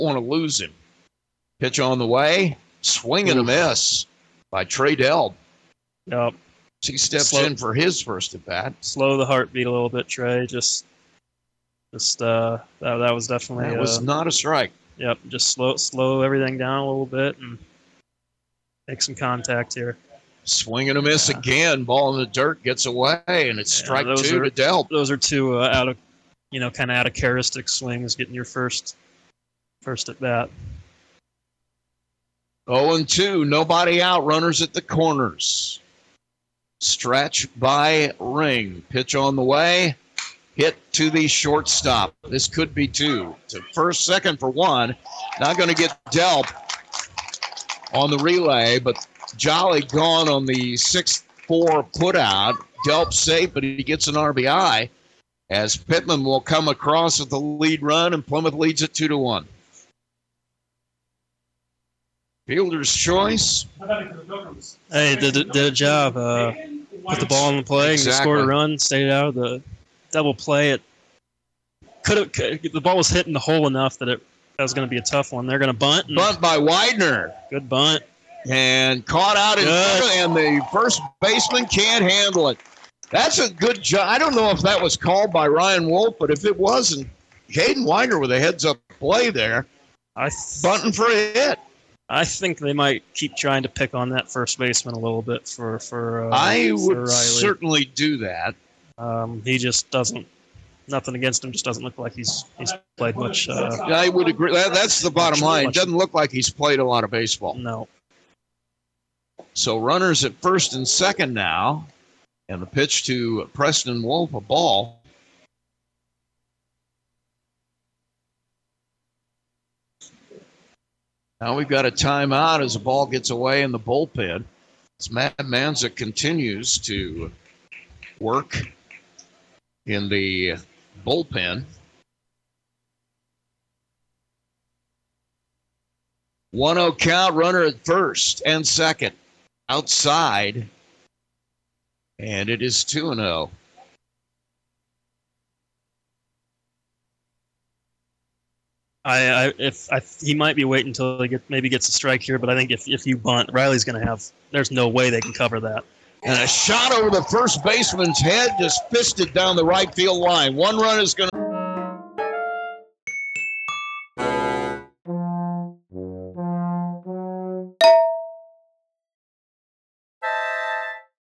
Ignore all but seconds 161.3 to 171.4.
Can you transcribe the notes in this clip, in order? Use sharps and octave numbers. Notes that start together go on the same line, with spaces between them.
G3 G#3 D#4
F#3
E4 F4
A4 D5 D#5 G#5
F5
C#7
E7
D6
C#2 B2
F3
F#2
F3
F#3
E5 A#5
C5 D#5 E5 A5